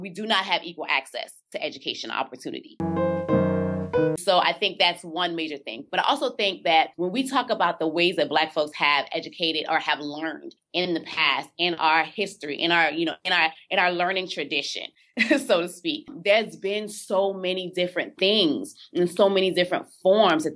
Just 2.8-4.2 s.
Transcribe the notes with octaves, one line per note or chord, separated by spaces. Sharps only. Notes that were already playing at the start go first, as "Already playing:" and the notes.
Already playing: F#2 E3
C5
F#2 D#3 C5
D#3 B4